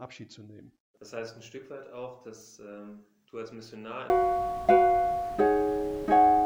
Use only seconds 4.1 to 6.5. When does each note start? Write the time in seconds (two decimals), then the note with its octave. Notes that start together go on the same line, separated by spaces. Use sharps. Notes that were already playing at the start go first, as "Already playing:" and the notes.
Already playing: F#4 B4 F5
4.69 F#4 B4 F5
5.38 D#4 G#4 C#5 F#5
6.08 D#4 G#4 C#5 F#5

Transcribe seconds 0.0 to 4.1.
Abschied zu nehmen. Das heißt ein Stück weit auch, dass ähm, du als Missionar